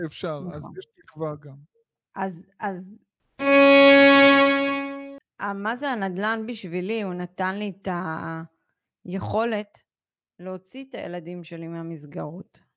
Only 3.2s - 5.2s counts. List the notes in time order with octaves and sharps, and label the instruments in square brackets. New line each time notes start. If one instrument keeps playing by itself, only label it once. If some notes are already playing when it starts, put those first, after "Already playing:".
[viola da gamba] C#4 C#5